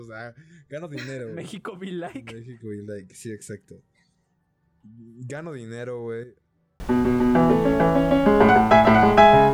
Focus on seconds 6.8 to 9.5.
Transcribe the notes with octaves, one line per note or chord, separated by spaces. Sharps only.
B2
B2
B2
E3
A3
C#4
E3
C#4
C#4
G#3
A2
F#5
A2
A2 E5 G#5
A2 E5
F#5
G#3
G#3 E5 G#5
C#3